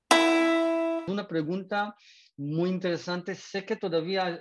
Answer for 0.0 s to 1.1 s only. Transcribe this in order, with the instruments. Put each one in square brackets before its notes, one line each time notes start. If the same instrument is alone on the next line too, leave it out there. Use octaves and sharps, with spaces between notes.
[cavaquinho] E4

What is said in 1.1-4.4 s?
una pregunta muy interesante. Sé que todavía